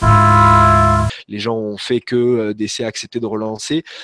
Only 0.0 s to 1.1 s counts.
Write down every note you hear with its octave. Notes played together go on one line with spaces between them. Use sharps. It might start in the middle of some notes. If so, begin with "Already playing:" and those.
D2 G#2 E4 F4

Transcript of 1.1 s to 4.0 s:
les gens ont fait que DC a accepté de relancer